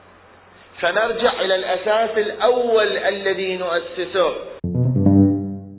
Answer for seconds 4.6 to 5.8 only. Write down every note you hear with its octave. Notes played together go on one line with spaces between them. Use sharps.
F2
B2
C3
G2
G2